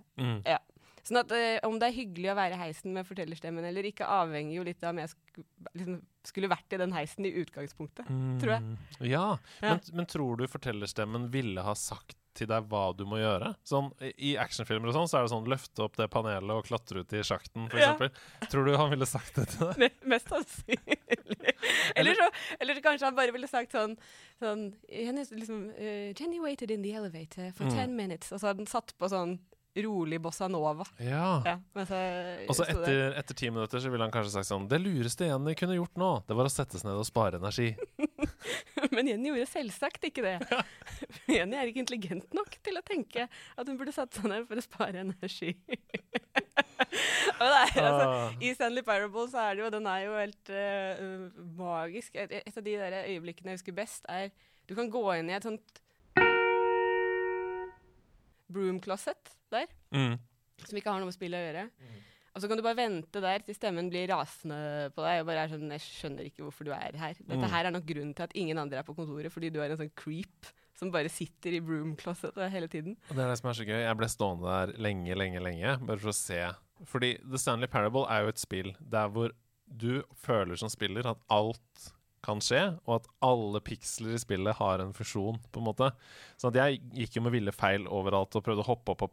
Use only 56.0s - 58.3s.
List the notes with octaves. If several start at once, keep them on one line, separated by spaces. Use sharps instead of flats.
F#4 A#4